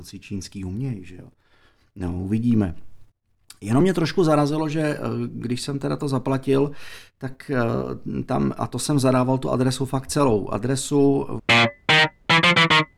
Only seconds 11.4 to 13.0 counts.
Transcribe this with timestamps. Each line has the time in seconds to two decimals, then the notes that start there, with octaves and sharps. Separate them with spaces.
11.50 A#2
11.90 D#3
12.30 E3
12.44 F3
12.57 E3
12.71 D#3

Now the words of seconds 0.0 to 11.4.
si čínský uměj, že jo. No, uvidíme. Jenom mě trošku zarazilo, že eh, když jsem teda to zaplatil, tak eh, tam, a to jsem zadával tu adresu fakt celou. Adresu,